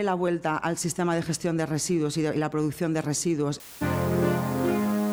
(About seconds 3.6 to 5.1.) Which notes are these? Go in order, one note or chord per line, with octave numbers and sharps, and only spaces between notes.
F2 C3 F3 G#3 D4
D4
G#2 G#3 F4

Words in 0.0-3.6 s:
la vuelta al sistema de gestión de residuos y, la producción de residuos